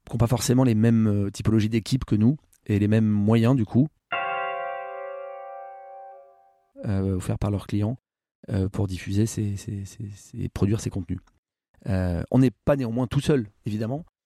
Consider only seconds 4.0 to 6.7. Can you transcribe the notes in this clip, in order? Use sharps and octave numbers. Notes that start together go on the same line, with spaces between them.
G4 C5 C#5 F5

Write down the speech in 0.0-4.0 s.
pas forcément les mêmes euh, typologies d'équipe que nous et les mêmes moyens du coup